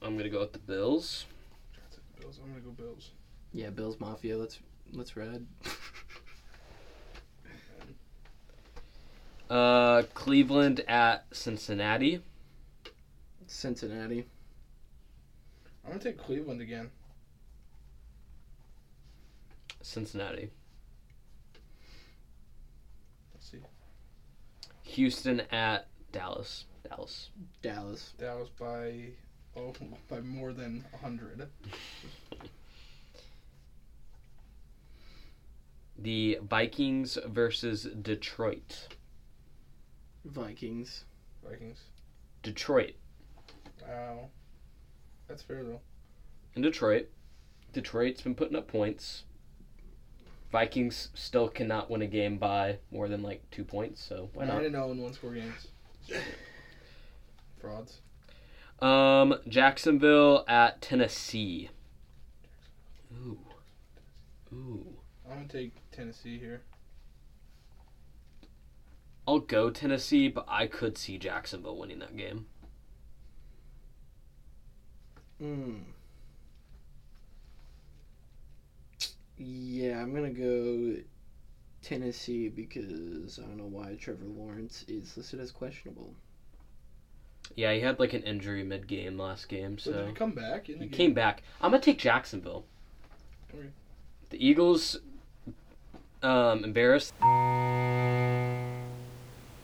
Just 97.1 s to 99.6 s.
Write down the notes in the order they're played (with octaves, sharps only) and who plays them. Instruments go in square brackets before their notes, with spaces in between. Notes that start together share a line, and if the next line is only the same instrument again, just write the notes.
[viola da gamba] B2 [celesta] A#5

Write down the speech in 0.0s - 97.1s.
I'm gonna go with the Bills. Jets at the Bills. I'm gonna go Bills. Yeah, Bills Mafia. Let's let's ride. Uh, Cleveland at Cincinnati. Cincinnati. I'm gonna take Cleveland again. Cincinnati. Let's see. Houston at Dallas. Dallas. Dallas. Dallas by oh by more than hundred. The Vikings versus Detroit. Vikings. Vikings. Detroit. Wow. That's fair though. In Detroit. Detroit's been putting up points. Vikings still cannot win a game by more than like two points, so why Nine not? and zero in one score games. Frauds. Um, Jacksonville at Tennessee. Ooh. Ooh. I'm gonna take Tennessee here. I'll go Tennessee, but I could see Jacksonville winning that game. Mm. Yeah, I'm gonna go Tennessee because I don't know why Trevor Lawrence is listed as questionable. Yeah, he had like an injury mid game last game, So did he come back in the he game? came back. I'm gonna take Jacksonville. Okay. The Eagles um, embarrassed